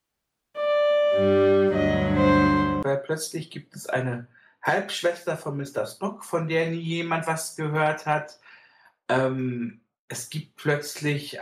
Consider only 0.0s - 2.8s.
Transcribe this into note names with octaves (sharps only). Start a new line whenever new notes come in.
D5
G2 G3
D2 G2 F#3 D#5
C5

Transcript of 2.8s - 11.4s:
weil plötzlich gibt es eine Halbschwester von Mr. Spock, von der nie jemand was gehört hat. Ähm, es gibt plötzlich